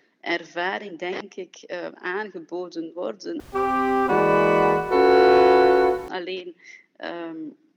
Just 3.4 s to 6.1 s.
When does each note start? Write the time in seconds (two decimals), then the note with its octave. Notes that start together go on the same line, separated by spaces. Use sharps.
3.54 C4 G4
4.09 E3 G#3 A#3 F#4 D5 B5
4.92 C#4 F4 F#4 A4 B4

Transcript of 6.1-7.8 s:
Alleen um,